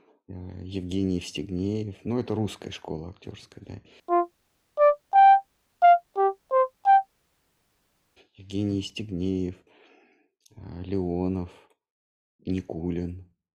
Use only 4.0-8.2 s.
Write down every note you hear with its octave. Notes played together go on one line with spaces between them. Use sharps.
F4
D5
G5
F5
G4
C5
G5